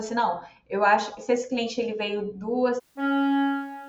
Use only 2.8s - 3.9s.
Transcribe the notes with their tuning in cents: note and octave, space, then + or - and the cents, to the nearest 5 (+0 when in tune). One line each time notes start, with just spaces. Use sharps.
C#4 +0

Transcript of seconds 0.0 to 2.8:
assim, não, eu acho que se esse cliente ele veio duas,